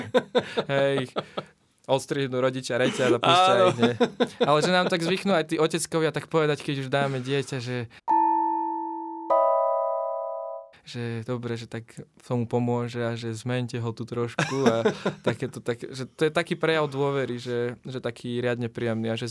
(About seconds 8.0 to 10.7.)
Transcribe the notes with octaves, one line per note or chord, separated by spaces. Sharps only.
E4 A5 A#5
C#5 D#5 E5 G5 B5 D#6